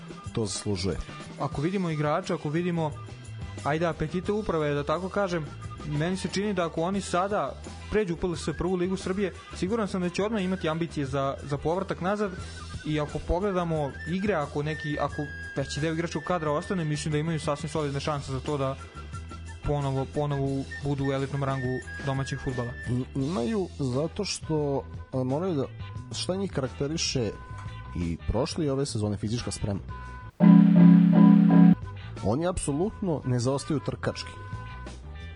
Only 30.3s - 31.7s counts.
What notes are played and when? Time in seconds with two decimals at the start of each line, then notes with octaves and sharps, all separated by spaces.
30.40 F3 G#3 C#4
30.76 F3 G#3 C#4
31.13 F3 G#3 C#4
31.49 F3 G#3 C#4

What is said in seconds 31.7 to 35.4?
oni apsolutno ne zaostaju trkački